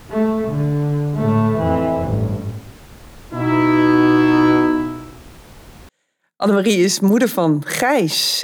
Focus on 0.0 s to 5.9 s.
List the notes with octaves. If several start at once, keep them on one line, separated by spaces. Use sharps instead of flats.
A3
D3
A2 A3
F2 E3
A1 G2
B2 D#4 E4